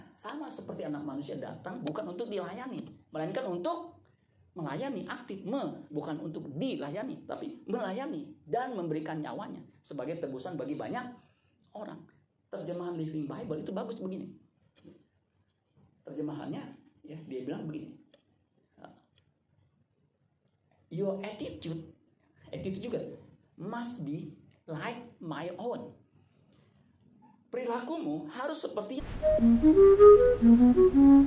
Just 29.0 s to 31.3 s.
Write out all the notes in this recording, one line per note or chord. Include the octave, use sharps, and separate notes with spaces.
D#5
A#3
D#4
G4
G#4
B4
A#3
B3
F#4
C#4